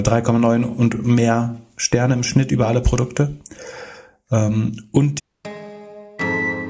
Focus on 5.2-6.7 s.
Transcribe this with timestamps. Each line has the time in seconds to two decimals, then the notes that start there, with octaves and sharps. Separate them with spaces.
5.45 G#3
6.19 F2 G#2 B6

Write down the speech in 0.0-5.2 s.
3,9 und mehr Sterne im Schnitt über alle Produkte. Ähm, und